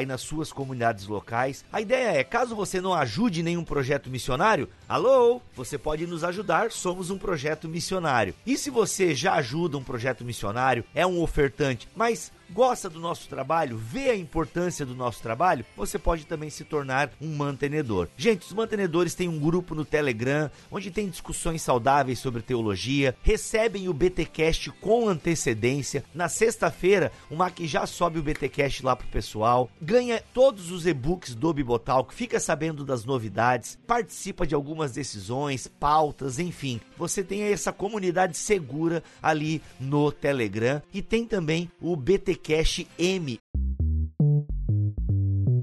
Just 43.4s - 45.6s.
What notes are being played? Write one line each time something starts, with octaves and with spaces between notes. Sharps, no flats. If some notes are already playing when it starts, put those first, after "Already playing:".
C2
D#2
D3
F#1
G#2
A1
G2
B2